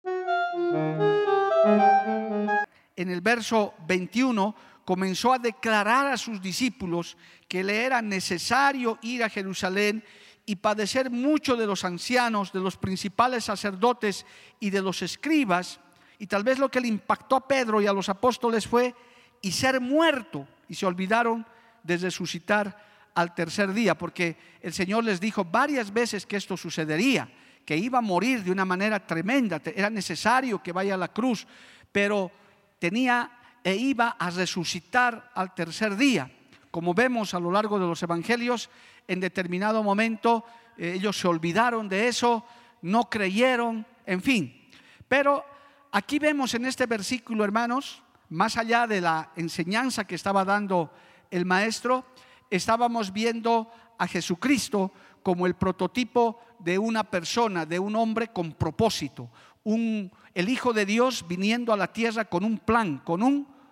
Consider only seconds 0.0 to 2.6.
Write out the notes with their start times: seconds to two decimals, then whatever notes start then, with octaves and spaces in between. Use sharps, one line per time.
0.06 F#4
0.27 F5
0.53 F4
0.72 D#3
0.98 G#4
1.26 G4
1.51 E5
1.65 G#3
1.79 G5
2.05 A3
2.26 G#3
2.48 G#5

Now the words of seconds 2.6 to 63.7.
en el verso 21 comenzó a declarar a sus discípulos que le era necesario ir a Jerusalén y padecer mucho de los ancianos, de los principales sacerdotes y de los escribas. Y tal vez lo que le impactó a Pedro y a los apóstoles fue y ser muerto. Y se olvidaron de resucitar al tercer día, porque el Señor les dijo varias veces que esto sucedería, que iba a morir de una manera tremenda, era necesario que vaya a la cruz, pero tenía e iba a resucitar al tercer día. Como vemos a lo largo de los evangelios, en determinado momento eh, ellos se olvidaron de eso, no creyeron, en fin. Pero aquí vemos en este versículo, hermanos, más allá de la enseñanza que estaba dando el maestro, estábamos viendo a Jesucristo como el prototipo de una persona, de un hombre con propósito, un, el Hijo de Dios viniendo a la tierra con un plan, con un